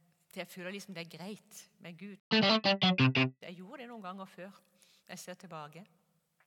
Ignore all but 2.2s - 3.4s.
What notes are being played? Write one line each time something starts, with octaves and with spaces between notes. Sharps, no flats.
A3
G3
A3
G3
F#3
C3
C3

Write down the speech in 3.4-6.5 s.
Jeg gjorde det noen ganger før. Jeg ser tilbake.